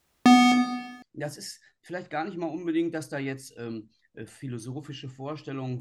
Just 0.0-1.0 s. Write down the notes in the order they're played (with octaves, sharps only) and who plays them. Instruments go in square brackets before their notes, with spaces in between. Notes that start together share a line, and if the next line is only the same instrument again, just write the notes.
[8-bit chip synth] B3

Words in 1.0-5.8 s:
das ist vielleicht gar nicht mal unbedingt, dass da jetzt ähm, äh, philosophische Vorstellungen